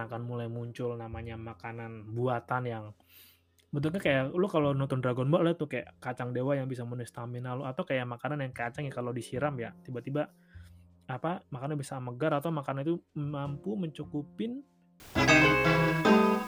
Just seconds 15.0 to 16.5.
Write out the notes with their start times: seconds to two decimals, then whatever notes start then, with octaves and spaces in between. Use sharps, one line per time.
15.15 C2 G#2 E4 G#4
15.28 D3 G4 D#5 D#6 G#6 C#7 E7
15.42 F#4 G#4 C5
15.64 D#3
16.05 G3 A3 B3 D#5 D#6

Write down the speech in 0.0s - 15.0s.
akan mulai muncul namanya makanan buatan yang bentuknya kayak lu kalau nonton Dragon Ball tuh kayak kacang dewa yang bisa menulis stamina lu atau kayak makanan yang kacang yang kalau disiram ya tiba-tiba apa makanan bisa megar atau makanan itu mampu mencukupin